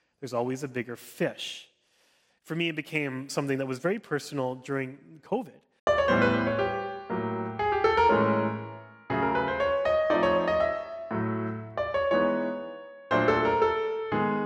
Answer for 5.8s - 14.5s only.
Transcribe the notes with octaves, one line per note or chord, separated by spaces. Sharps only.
D5
C#5
A2 E3 G3 B3 C5
B4
C5
C#5
G4
A2 F#3 A#3
G#4
G4
A4
A#4
A2 E3 G#3 C#4 A#4
C#3 F#3 A3 G#4
A#4
B4
C5
C#5
D#5
F3 A3 C4 D#4 D5
C#5
D#5
E5
A2 F#3 A3
D5
C#5
E3 G#3 B3 D#4 C#5
A#2 F#3 A3 D4 C5
A4
A#4
A4
D#3 G#3 B3 G#4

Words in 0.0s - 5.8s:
There's always a bigger fish. For me, it became something that was very personal during COVID.